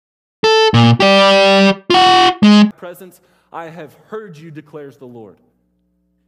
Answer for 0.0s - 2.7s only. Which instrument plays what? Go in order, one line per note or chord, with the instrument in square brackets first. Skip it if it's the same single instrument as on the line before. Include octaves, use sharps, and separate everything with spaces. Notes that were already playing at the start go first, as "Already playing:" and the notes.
[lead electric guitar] A4
A#2
G4 D5
F4 F#5
G#3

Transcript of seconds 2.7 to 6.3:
presence, I have heard you, declares the Lord.